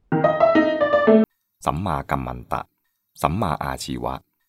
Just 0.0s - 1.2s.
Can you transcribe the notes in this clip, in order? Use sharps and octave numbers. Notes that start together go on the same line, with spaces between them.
D#3
D#5
E5
D#4
D5
D5
A3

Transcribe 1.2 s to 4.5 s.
สัมมากัมมันตะสัมมาอาชีวะ